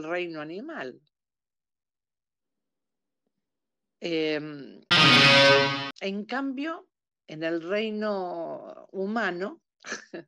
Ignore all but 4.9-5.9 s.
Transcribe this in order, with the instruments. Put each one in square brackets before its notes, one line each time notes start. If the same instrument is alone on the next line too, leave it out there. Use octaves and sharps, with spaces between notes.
[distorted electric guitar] F3
D#3
C#3
B3
C#3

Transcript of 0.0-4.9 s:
reino animal. Em,